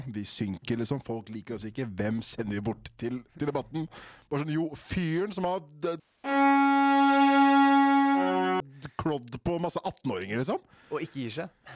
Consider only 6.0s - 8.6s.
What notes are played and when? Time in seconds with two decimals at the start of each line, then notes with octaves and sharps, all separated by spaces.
6.25 C#4
8.18 F#3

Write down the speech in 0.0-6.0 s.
Vi synker, liksom. Folk liker oss ikke. Hvem sender vi bort til, til debatten? Bare sånn, Jo, fyren som har